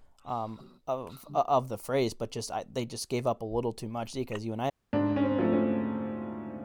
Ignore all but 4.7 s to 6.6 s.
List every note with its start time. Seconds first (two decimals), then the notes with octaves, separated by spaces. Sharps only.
4.93 G#2 D4
5.16 C#4
5.23 C4
5.39 F3 A3
5.53 C#4